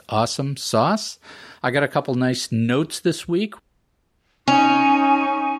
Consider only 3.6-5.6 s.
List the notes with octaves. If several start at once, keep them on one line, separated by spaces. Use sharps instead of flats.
C#4 D#4 G#5 C#6